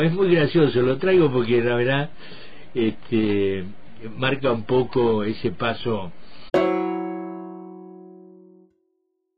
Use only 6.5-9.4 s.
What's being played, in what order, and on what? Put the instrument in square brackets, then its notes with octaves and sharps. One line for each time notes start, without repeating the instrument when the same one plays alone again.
[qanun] F#3 E4 [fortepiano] C5 C#5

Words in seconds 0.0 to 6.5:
Es muy gracioso, lo traigo porque la verdad este, marca un poco ese paso